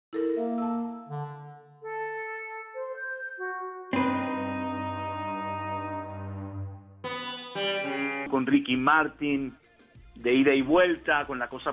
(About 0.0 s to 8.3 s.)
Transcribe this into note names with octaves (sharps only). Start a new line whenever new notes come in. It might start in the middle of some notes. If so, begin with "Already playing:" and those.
E4 A4 A#4
A#3 E5
A5 E6
D3
A4
C5
G6
F#4
G2 C4 D#4 B4
B3
G3
C#3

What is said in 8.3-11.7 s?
con Ricky Martin de ida y vuelta con la cosa